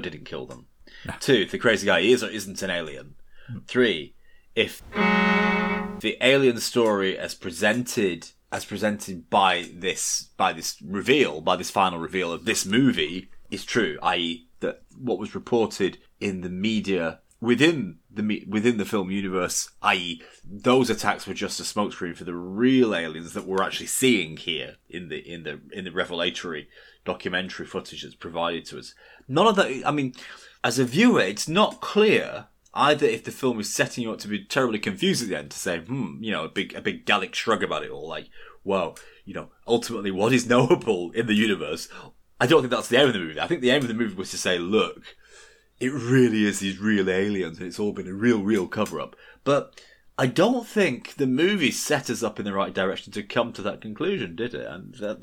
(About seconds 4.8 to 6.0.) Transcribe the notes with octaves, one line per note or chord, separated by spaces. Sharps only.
F#3 G#3